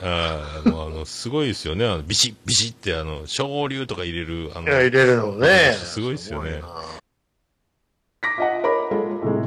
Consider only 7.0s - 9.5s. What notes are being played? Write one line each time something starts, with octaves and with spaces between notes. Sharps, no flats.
D6 A#6 B6
F4 D#5 F#5
A#4 C#5 B5 D6
G#3 F4 A4
A2 C3 G#3